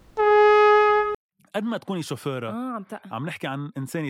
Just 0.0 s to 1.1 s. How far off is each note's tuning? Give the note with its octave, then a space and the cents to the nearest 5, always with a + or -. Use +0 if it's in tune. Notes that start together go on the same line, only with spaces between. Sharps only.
G#4 +20